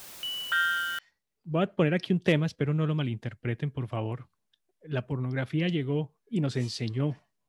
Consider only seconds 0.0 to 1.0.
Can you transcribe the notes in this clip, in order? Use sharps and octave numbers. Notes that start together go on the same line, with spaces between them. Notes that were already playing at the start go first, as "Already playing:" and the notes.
F#7
F6 G6 A#6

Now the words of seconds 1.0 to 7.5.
Voy a poner aquí un tema, espero no lo malinterpreten, por favor. La pornografía llegó y nos enseñó